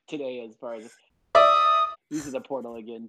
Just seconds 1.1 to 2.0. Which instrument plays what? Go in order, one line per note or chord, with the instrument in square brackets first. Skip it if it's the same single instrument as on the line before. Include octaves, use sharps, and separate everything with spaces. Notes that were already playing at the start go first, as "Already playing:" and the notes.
[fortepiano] D5 E5 [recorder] D#6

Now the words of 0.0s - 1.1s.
today as far as